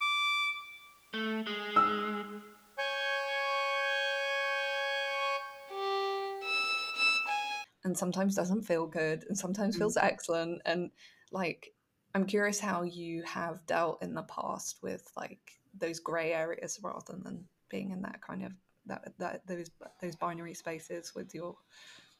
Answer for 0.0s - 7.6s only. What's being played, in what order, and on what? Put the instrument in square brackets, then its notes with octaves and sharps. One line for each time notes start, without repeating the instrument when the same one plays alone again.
[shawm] D6
[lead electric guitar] A3
G#3
[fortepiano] E6
[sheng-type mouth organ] C#5 G#5 C#6 G6
[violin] G4
E6
E6
G#5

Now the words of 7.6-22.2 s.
and sometimes doesn't feel good and sometimes feels excellent. And like, I'm curious how you have dealt in the past with like those grey areas rather than being in that kind of that that those those binary spaces with your